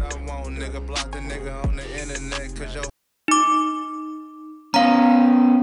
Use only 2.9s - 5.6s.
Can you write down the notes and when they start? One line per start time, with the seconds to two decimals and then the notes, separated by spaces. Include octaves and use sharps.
3.28 D#4 D6
4.74 B3 C#4 F5 A#5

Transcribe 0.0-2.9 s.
I want, nigga. Block the nigga on the internet, cause your